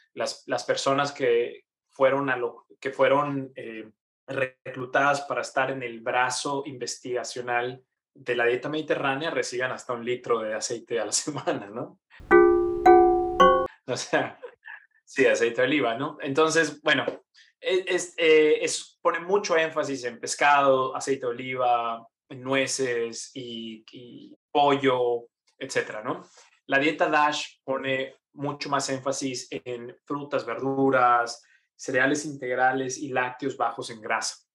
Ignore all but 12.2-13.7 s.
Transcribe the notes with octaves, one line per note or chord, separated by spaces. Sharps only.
C#4 F4 G#4
C#4 F4 G#4 F#5
C#4 F#4 C5 C#6